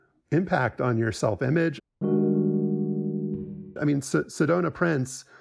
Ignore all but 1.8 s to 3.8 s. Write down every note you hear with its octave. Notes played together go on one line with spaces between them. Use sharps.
D#3 G3 G#3 D4 F#4 A#4